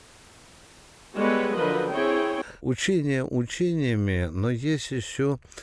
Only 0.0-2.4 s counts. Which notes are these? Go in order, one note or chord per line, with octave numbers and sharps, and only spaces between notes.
G3 G#3 B3 A4 B4 C#5
D3 F3 F#3 A#4 B4 D#5
C4 E4 G#4 C#5 G5